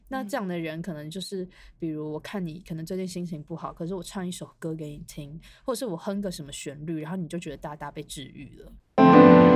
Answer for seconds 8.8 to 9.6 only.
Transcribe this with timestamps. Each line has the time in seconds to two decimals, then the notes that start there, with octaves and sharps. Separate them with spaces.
8.98 F2 D3 F3 A3 C4
9.13 B3 D4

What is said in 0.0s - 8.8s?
那这样的人可能就是，比如我看你可能最近心情不好，可是我唱一首歌给你听，或者是我哼个什么旋律，然后你就觉得大大被治愈了。